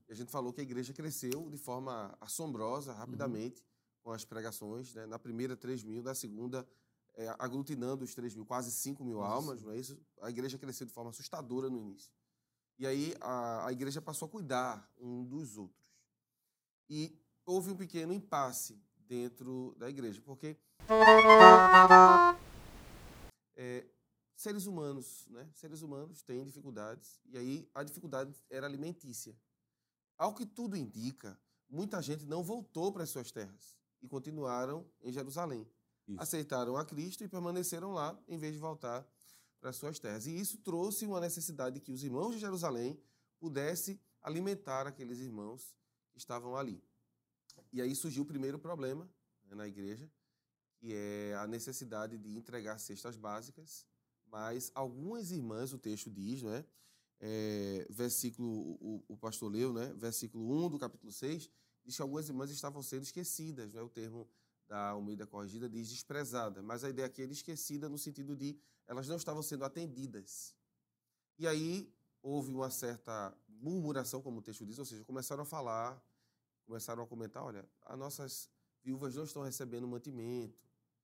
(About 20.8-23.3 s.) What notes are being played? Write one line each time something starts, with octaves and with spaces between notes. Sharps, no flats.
A3
A5
A3 A#5
C#6
A3
C6
F#3 A#5
F#4
F#3 A#5
F#3 A5
F4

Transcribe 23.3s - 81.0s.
é, seres humanos, né? Seres humanos têm dificuldades, e aí a dificuldade era alimentícia. Ao que tudo indica, muita gente não voltou para as suas terras e continuaram em Jerusalém. Isso. Aceitaram a Cristo e permaneceram lá, em vez de voltar para as suas terras. E isso trouxe uma necessidade de que os irmãos de Jerusalém pudessem alimentar aqueles irmãos que estavam ali. E aí surgiu o primeiro problema né, na igreja, que é a necessidade de entregar cestas básicas, mas algumas irmãs, o texto diz, não é? é versículo, o, o pastor leu, né? versículo 1 do capítulo 6, diz que algumas irmãs estavam sendo esquecidas, não é? o termo da Almeida Corrigida diz desprezada, mas a ideia aqui é esquecida no sentido de elas não estavam sendo atendidas. E aí houve uma certa murmuração, como o texto diz, ou seja, começaram a falar, começaram a comentar, olha, as nossas viúvas não estão recebendo mantimento.